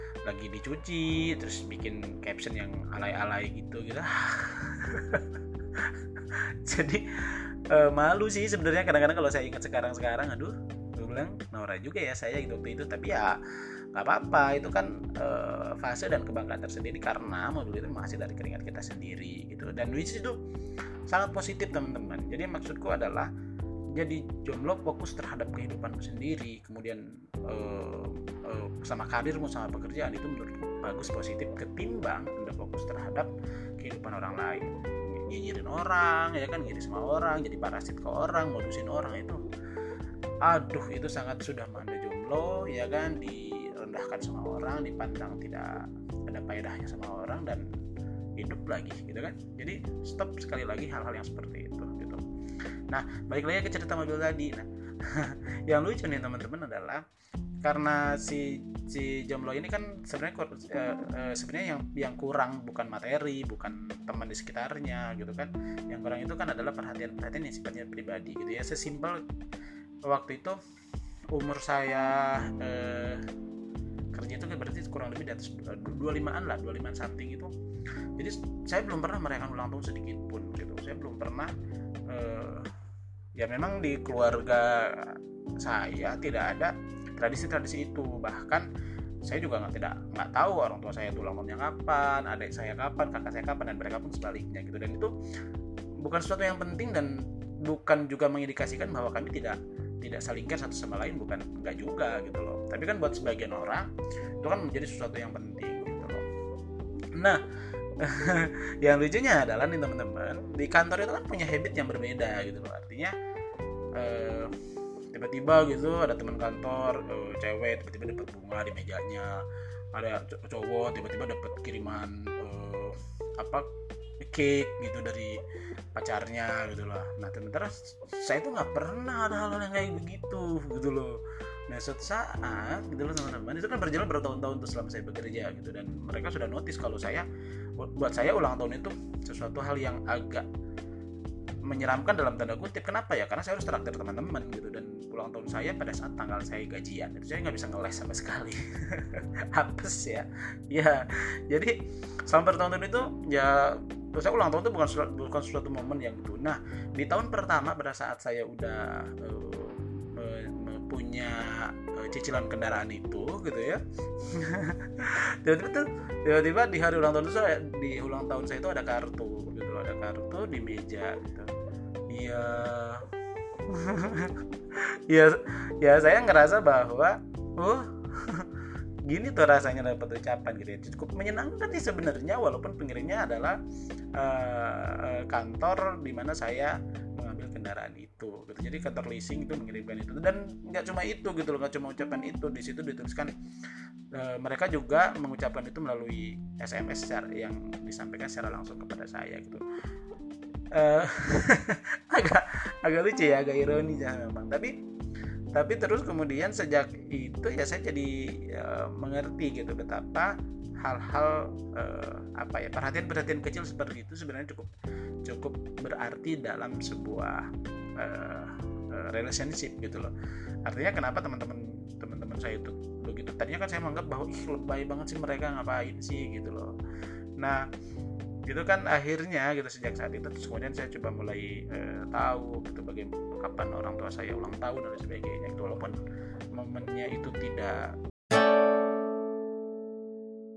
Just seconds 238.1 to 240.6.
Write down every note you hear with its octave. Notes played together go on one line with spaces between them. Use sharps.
A3 C#4 A4 D5 F#5 G5